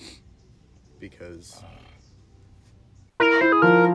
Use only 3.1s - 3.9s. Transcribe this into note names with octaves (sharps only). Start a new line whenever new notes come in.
E4 A#4
E4 C5
G#4
F3 A#4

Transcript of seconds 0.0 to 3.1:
because